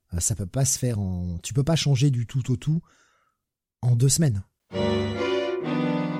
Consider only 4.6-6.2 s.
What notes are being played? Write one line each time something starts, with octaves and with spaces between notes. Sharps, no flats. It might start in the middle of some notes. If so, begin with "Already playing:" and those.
D2 G2 F#4 A#4 D5 B6
C#4 F4 F#4 B4 D5
D#3 F3 B3 D4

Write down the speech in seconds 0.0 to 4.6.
Ça peut pas se faire en. Tu peux pas changer du tout au tout en deux semaines.